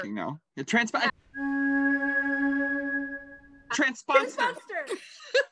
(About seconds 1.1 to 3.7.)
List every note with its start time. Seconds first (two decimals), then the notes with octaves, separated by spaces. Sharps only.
1.34 C#4 G#6